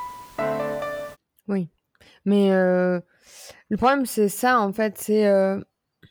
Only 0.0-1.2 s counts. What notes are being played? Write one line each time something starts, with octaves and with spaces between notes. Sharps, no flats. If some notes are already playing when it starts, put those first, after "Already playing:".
Already playing: B5
D3 A3 C4 E5
D5
D5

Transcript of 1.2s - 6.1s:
Mais euh, le problème, c'est ça, en fait, c'est euh,